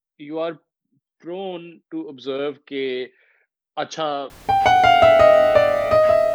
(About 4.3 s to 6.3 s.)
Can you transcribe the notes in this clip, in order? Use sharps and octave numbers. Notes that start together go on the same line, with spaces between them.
G5
F#5
F5
E5
D#5
D5
D#5
E5